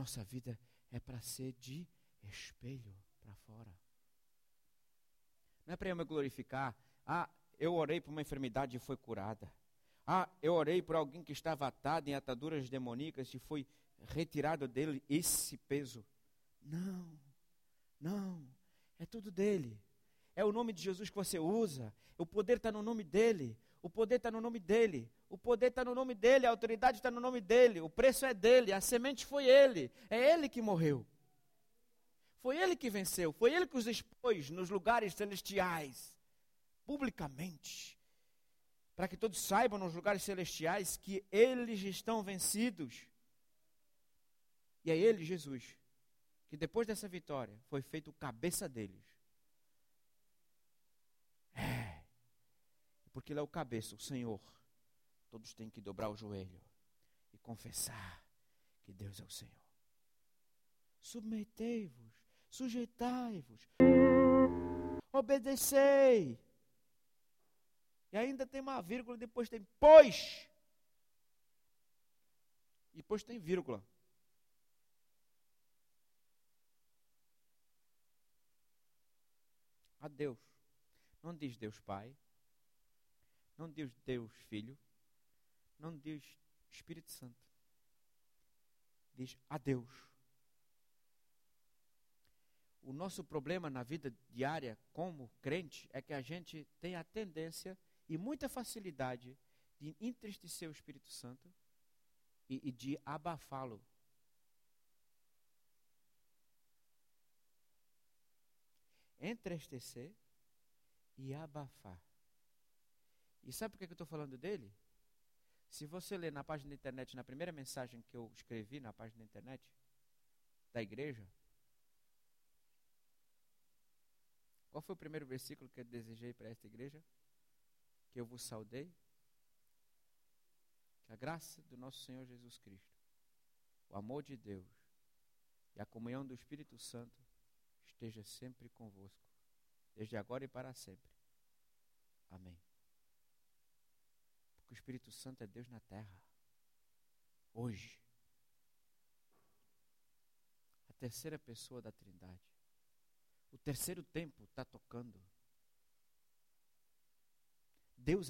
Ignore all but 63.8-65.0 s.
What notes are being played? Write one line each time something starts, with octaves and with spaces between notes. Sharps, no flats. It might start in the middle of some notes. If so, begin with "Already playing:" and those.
Already playing: F2 C#3 F3 C4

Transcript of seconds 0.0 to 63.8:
nossa vida é para ser de espelho para fora. Não é para eu me glorificar. Ah, eu orei por uma enfermidade e foi curada. Ah, eu orei por alguém que estava atado em ataduras demoníacas e foi retirado dele esse peso. Não, não, é tudo dele. é o nome de Jesus que você usa. O poder está no nome dele. O poder está no nome dele. O poder está no nome dele. A autoridade está no nome dele. O preço é dele. A semente foi ele. É ele que morreu. Foi ele que venceu. Foi ele que os expôs nos lugares celestiais. Publicamente. Para que todos saibam nos lugares celestiais que eles estão vencidos. E é ele, Jesus, que depois dessa vitória foi feito cabeça deles. É. Porque ele é o cabeça, o Senhor. Todos têm que dobrar o joelho e confessar que Deus é o Senhor. Submetei-vos, sujeitai-vos,